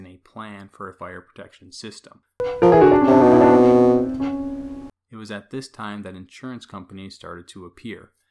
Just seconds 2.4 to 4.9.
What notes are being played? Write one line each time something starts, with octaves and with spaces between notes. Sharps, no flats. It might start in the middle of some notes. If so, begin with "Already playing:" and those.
Already playing: B4
F3 A#4
E3 G#4
D3 F#4
D4
C#4
C3 D4
B2 D#4
E4
D4
C4
C#4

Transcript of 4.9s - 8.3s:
It was at this time that insurance companies started to appear.